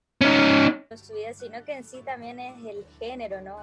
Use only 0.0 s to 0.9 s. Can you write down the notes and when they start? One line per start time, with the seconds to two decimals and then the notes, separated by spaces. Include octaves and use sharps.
0.21 C#4 D#4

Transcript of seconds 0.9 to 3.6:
de su vida, sino que en sí también es el género, ¿no?